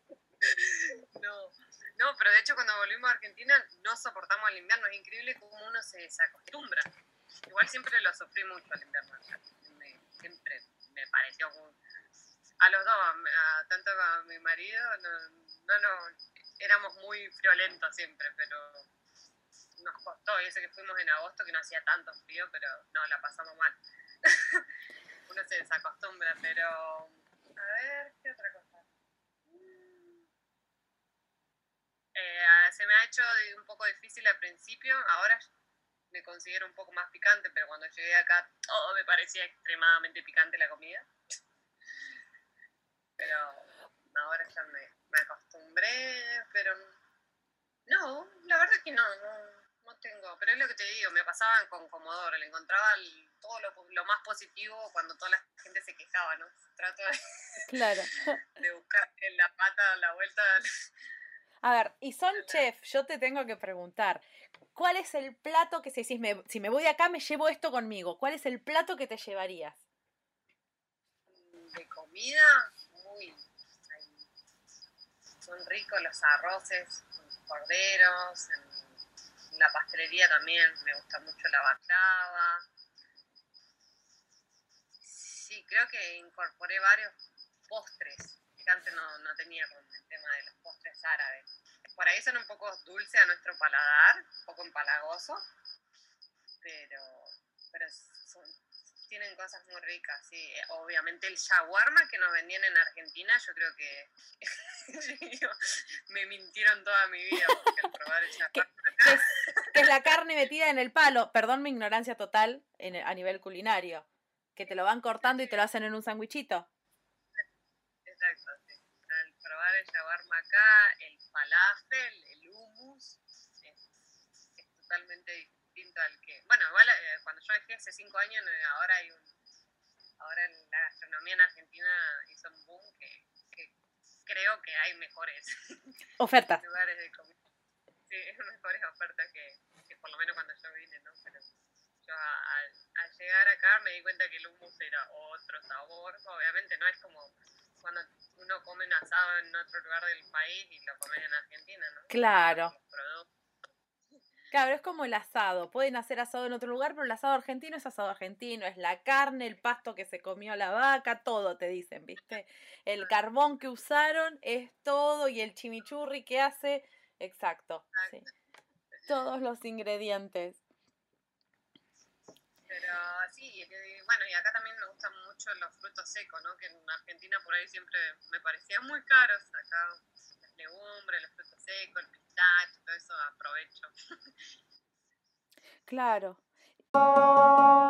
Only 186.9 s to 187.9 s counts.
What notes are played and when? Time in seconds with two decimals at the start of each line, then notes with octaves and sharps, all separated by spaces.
186.94 C#4
187.16 C#4
187.37 C#4
187.58 C#4